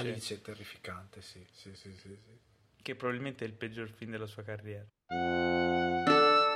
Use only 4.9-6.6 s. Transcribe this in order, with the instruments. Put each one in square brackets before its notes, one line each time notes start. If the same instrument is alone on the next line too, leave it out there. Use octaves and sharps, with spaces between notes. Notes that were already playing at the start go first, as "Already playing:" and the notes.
[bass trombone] F2 [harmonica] F#5
[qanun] D4 A4 [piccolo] E6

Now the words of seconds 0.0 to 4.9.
Alice è terrificante, sì, sì, sì, sì, sì. Che probabilmente è il peggior film della sua carriera.